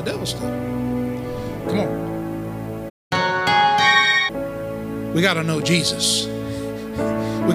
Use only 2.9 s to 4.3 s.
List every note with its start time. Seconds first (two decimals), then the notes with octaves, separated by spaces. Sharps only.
3.12 F#3 F#5
3.47 G#4
3.78 G5 C#6 A#6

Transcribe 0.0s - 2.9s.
devil still. Come on.